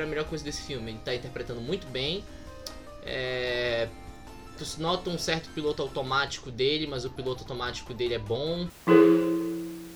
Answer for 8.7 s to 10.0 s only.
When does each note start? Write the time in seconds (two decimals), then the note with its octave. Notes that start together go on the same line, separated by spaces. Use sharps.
8.87 F3 E4 G#4 A4 C5